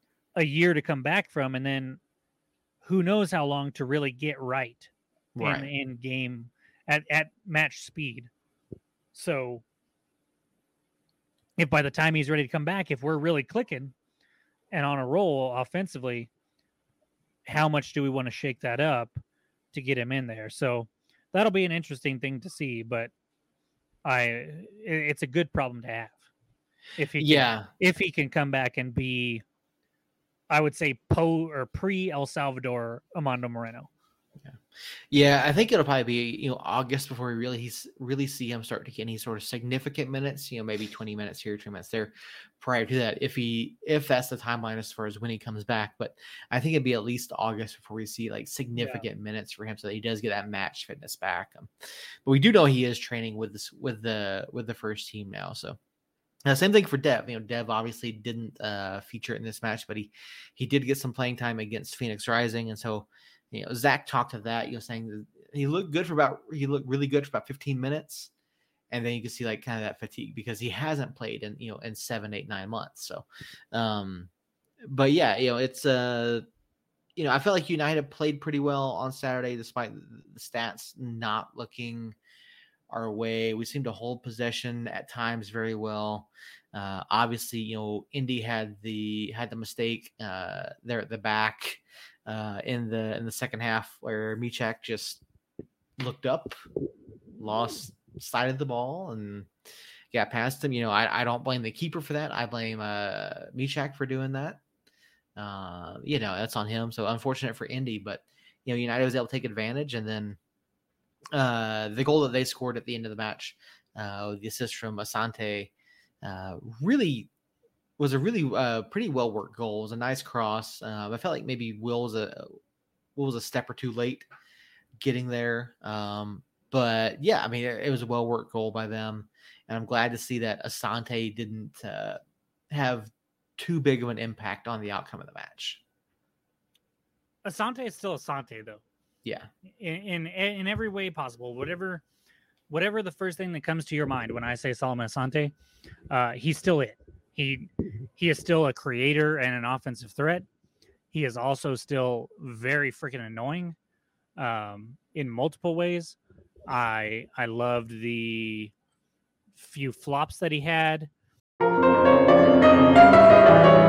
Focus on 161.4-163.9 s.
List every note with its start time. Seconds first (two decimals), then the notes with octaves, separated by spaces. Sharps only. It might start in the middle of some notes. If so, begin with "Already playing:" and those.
161.60 F3 A#4
161.77 F2
161.83 C5
161.94 F2
162.05 C#5
162.11 C#3
162.28 F3 D5
162.45 F2
162.61 F2 D#5
162.78 C#3
162.96 G3 F5
163.12 A2 E5
163.30 A2 D#5
163.46 E3 D5
163.63 G3 C#5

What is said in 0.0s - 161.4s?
a year to come back from. And then who knows how long to really get right in, Right. in game at, at match speed. So if by the time he's ready to come back, if we're really clicking and on a roll offensively, how much do we want to shake that up to get him in there? So that'll be an interesting thing to see, but I it's a good problem to have. If he can, Yeah. if he can come back and be I would say po or pre El Salvador Amando Moreno. Yeah, I think it'll probably be you know August before we really really see him start to get any sort of significant minutes. You know, maybe twenty minutes here, twenty minutes there. Prior to that, if he if that's the timeline as far as when he comes back, but I think it'd be at least August before we see like significant minutes for him, so that he does get that match fitness back. Um, but we do know he is training with this with the with the first team now, so. Uh, same thing for Dev. You know, Dev obviously didn't uh, feature in this match, but he he did get some playing time against Phoenix Rising, and so you know, Zach talked to that, you know, saying he looked good for about he looked really good for about 15 minutes. And then you can see like kind of that fatigue because he hasn't played in, you know, in seven, eight, nine months. So um but yeah, you know, it's uh you know, I felt like United played pretty well on Saturday despite the the stats not looking our way. We seemed to hold possession at times very well. Uh, obviously, you know, Indy had the had the mistake uh, there at the back uh, in the in the second half where Michak just looked up, lost sight of the ball, and got past him. You know, I, I don't blame the keeper for that. I blame uh, Michak for doing that. Uh, you know, that's on him. So unfortunate for Indy, but you know, United was able to take advantage, and then uh, the goal that they scored at the end of the match, uh, the assist from Asante, uh, really was a really uh, pretty well worked goal. It was a nice cross. Um, I felt like maybe Will was a Will was a step or two late getting there, um, but yeah, I mean it, it was a well worked goal by them, and I'm glad to see that Asante didn't uh, have too big of an impact on the outcome of the match. Asante is still Asante though. Yeah, in, in in every way possible. Whatever whatever the first thing that comes to your mind when I say Solomon Asante, uh, he's still it. He he is still a creator and an offensive threat. He is also still very freaking annoying um, in multiple ways. I I loved the few flops that he had.